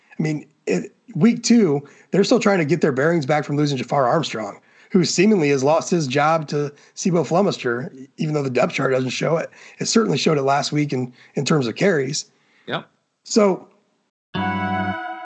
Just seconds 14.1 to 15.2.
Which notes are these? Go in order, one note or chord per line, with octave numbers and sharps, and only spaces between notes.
G2 F#3 E4 F#5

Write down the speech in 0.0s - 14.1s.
I mean, it, week two, they're still trying to get their bearings back from losing Jafar Armstrong, who seemingly has lost his job to C'Bo Flemister, even though the depth chart doesn't show it. It certainly showed it last week in, in terms of carries. Yep. So